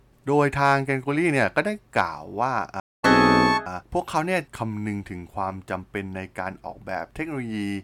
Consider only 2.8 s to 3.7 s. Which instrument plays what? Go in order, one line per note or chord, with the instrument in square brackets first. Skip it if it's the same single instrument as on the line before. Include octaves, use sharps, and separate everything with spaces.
[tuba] B1 [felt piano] C4 F#6 [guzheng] G#4 D#5 E5 [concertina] A5 C#6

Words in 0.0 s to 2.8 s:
โดยทาง Ganguly เนี่ยก็ได้กล่าวว่า